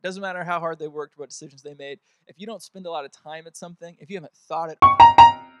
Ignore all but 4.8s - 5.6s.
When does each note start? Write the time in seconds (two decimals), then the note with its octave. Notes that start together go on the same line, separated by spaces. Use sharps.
4.82 C#6
5.00 A#5
5.18 A#5